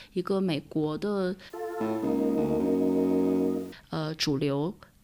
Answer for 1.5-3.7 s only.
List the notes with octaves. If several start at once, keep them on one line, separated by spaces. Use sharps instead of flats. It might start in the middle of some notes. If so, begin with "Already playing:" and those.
F4 A4
A2
C#2 A#3 D#4
D2
F#2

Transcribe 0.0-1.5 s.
一个美国的